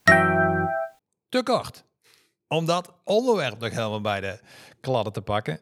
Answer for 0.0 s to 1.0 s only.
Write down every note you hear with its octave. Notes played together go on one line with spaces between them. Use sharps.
F#2 E3 F#3 E5 G5 A#6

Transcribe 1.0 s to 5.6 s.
te kort. om dat onderwerp nog helemaal bij de kladden te pakken.